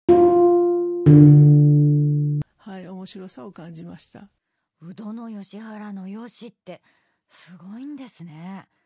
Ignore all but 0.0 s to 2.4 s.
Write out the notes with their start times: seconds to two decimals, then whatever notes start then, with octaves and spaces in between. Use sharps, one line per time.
0.09 F4
1.06 D3